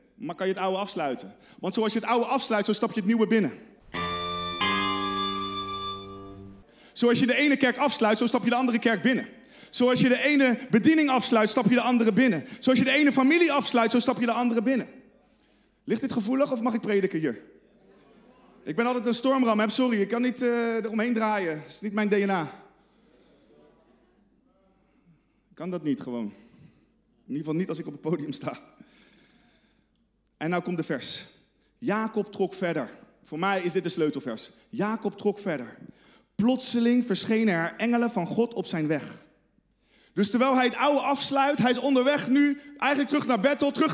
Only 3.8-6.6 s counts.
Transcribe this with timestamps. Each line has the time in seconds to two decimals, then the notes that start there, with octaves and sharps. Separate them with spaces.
3.94 F2 D6
4.61 G2 G#4 C6